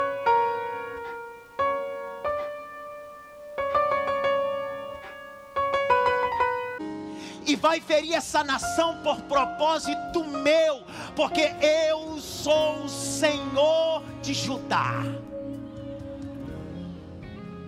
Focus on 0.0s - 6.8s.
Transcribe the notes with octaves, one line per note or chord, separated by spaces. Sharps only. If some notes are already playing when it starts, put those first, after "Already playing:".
Already playing: B4 C#5 C#6
A#4 A#5
C#5 C#6
D5 D6
C#5 C#6
D5 D6
C#5 C#6
C#5 C#6
C#5 C#6
C#5 C#6
C#5 C#6
B4 B5
B4 B5
B5
A#5
B4 B5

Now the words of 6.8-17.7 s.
E vai ferir essa nação por propósito meu, porque eu sou o Senhor de Judá.